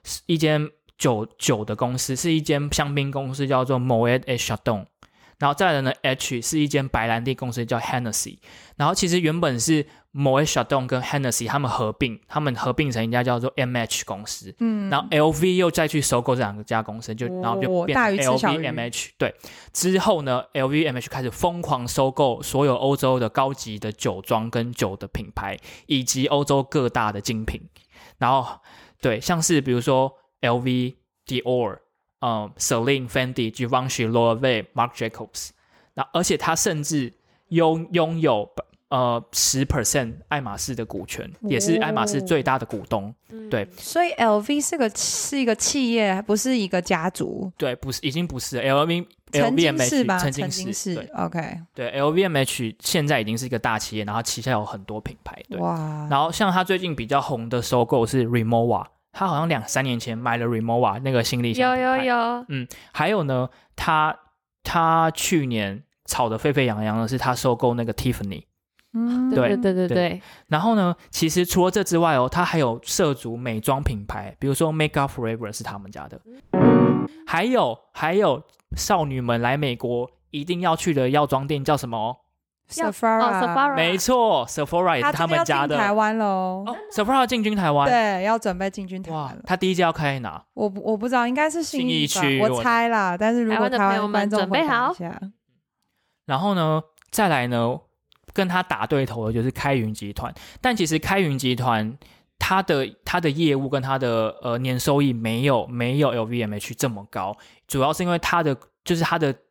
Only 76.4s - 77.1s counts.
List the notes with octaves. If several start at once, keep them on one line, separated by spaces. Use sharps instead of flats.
B2 D3 F#3 A#3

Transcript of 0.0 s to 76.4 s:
一间酒酒的公司，是一间香槟公司，叫做 Moet et Chandon。然后再来呢，H 是一间白兰地公司叫 Hennessy，然后其实原本是 Moet Chandon 跟 Hennessy 他们合并，他们合并成一家叫做 MH 公司，嗯，然后 LV 又再去收购这两个家公司，就然后就变 LVMH。对，之后呢，LVMH 开始疯狂收购所有欧洲的高级的酒庄跟酒的品牌，以及欧洲各大的精品。然后 对，像是比如说 LV、Dior、呃 Celine、Fendi、Givenchy、Loewe、Marc Jacobs。那而且他甚至拥拥有 呃十 percent 爱马仕的股权，也是爱马仕最大的股东。嗯对所以 LV 是个是一个企业，不是一个家族。对，不是，已经不是 LV 曾经 LVMH？曾曾经是。OK。对，LVMH 现在已经是一个大企业，然后旗下有很多品牌，对。哇，然后像它最近比较红的收购是 Remova，它好像两三年前买了 Remova 那个行李箱有有有。嗯，还有呢，他 他去年炒得沸沸扬扬的是他收购那个 Tiffany，嗯对对对对对，然后呢，其实除了这之外哦，他还有涉足美妆品牌，比如说 Make Up Forever 是他们家的，